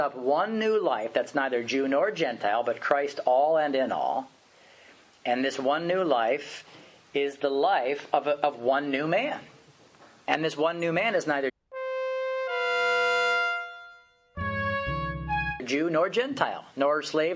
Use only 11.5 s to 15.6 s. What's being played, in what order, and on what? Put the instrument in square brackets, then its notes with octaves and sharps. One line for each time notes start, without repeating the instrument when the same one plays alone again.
[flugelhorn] C5
[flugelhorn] B4 [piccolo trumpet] F5
[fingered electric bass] F2 G#2 [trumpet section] C#5
[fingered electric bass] C2 D3 E3
[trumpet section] G#5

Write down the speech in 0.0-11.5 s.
up one new life that's neither Jew nor Gentile, but Christ all and in all. And this one new life is the life of, a, of one new man. And this one new man is neither